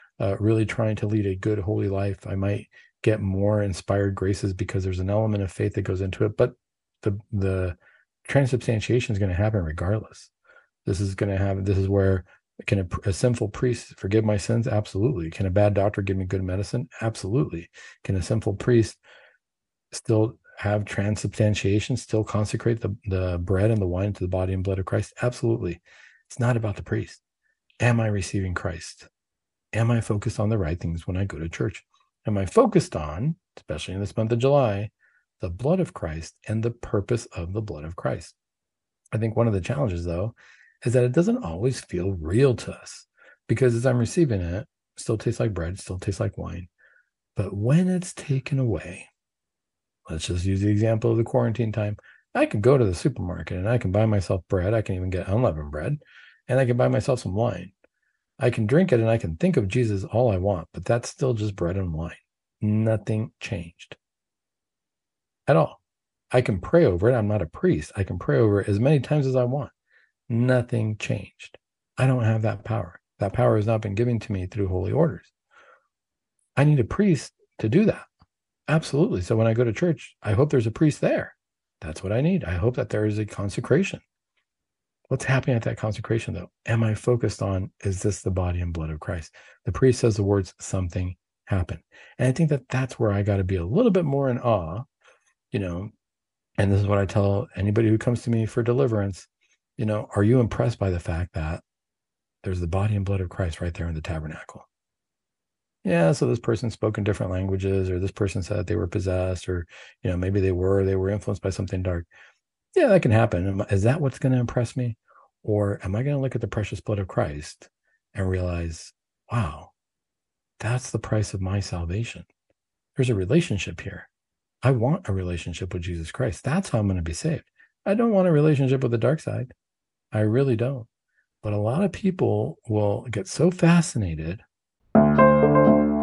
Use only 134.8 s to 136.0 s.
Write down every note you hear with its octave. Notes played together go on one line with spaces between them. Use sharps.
D2
D2 C5
D3
C5
D2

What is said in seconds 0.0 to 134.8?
uh, really trying to lead a good holy life, I might get more inspired graces because there's an element of faith that goes into it. But the the transubstantiation is going to happen regardless. This is going to have, this is where can a, a, sinful priest forgive my sins? Absolutely. Can a bad doctor give me good medicine? Absolutely. Can a sinful priest still have transubstantiation, still consecrate the, the bread and the wine to the body and blood of Christ? Absolutely. It's not about the priest. Am I receiving Christ? Am I focused on the right things when I go to church? Am I focused on, especially in this month of July, the blood of Christ and the purpose of the blood of Christ? I think one of the challenges, though, is that it doesn't always feel real to us because as I'm receiving it, it still tastes like bread, still tastes like wine. But when it's taken away, let's just use the example of the quarantine time. I can go to the supermarket and I can buy myself bread. I can even get unleavened bread and I can buy myself some wine. I can drink it and I can think of Jesus all I want, but that's still just bread and wine. Nothing changed at all. I can pray over it. I'm not a priest. I can pray over it as many times as I want. Nothing changed. I don't have that power. That power has not been given to me through holy orders. I need a priest to do that. Absolutely. So when I go to church, I hope there's a priest there. That's what I need. I hope that there is a consecration. What's happening at that consecration, though? Am I focused on is this the body and blood of Christ? The priest says the words, something happened. And I think that that's where I got to be a little bit more in awe, you know. And this is what I tell anybody who comes to me for deliverance. You know, are you impressed by the fact that there's the body and blood of Christ right there in the tabernacle? yeah so this person spoke in different languages or this person said they were possessed or you know maybe they were they were influenced by something dark yeah that can happen. Is that what's going to impress me? Or am i going to look at the precious blood of christ and realize wow that's the price of my salvation. There's a relationship here. I want a relationship with jesus christ. That's how i'm going to be saved. I don't want a relationship with the dark side. I really don't. But a lot of people will get so fascinated